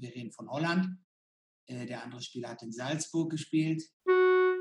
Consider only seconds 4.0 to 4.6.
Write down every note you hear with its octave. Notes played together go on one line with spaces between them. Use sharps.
F#4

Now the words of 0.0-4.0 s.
Wir reden von Holland. Äh, der andere Spieler hat in Salzburg gespielt.